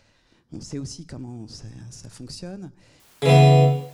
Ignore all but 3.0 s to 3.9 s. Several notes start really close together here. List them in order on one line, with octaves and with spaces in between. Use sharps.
C#3 E3 B3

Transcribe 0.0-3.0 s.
on sait aussi comment ça fonctionne.